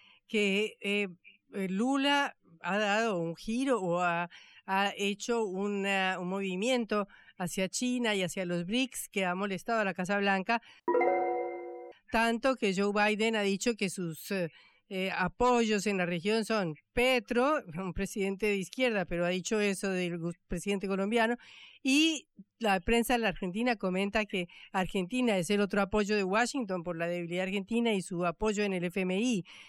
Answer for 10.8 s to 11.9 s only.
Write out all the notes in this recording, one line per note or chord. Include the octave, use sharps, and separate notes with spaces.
F4
B4
F#5
C#5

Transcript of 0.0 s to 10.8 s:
que eh, Lula ha dado un giro o ha, hecho un movimiento hacia China y hacia los BRICS que ha molestado a la Casa Blanca,